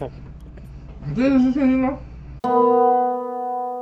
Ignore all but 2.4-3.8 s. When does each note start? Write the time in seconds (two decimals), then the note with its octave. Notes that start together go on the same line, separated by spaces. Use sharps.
2.44 B3